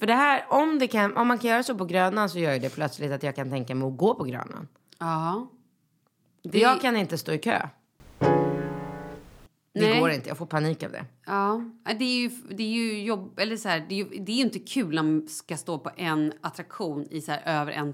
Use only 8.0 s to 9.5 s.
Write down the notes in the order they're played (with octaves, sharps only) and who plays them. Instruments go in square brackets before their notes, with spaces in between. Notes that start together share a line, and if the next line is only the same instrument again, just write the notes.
[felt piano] D3 F3 C#4 G#4 B4 G#5